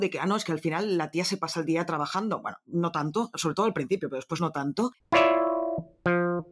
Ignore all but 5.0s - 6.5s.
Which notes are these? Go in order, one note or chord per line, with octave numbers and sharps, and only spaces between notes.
E4 F4 C#5 D5 E5
F3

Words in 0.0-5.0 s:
De que, ah, no, es que al final la tía se pasa el día trabajando. Bueno, no tanto, sobre todo al principio, pero después no tanto.